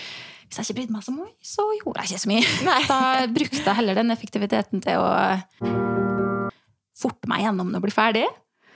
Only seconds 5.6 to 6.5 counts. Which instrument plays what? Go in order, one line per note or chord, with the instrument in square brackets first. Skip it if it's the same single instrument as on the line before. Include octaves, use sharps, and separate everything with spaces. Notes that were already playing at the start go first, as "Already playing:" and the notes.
Already playing: [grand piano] A#2 G3
G3
G3
G3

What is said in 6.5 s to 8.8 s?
forte meg gjennom det og bli ferdig.